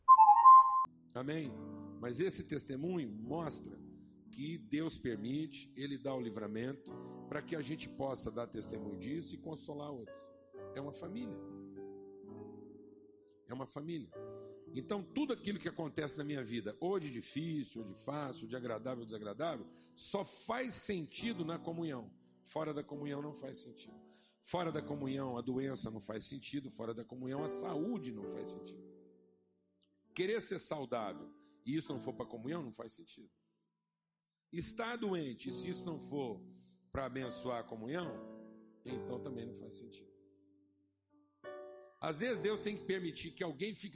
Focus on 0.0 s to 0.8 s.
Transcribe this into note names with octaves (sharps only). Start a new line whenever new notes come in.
C6
A5
G#5
A#5
C6